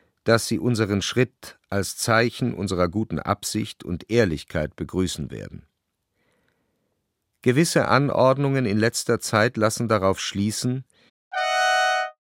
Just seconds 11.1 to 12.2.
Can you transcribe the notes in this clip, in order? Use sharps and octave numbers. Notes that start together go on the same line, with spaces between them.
D#5 E5 F#5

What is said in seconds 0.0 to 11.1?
dass sie unseren Schritt als Zeichen unserer guten Absicht und Ehrlichkeit begrüßen werden. Gewisse Anordnungen in letzter Zeit lassen darauf schließen,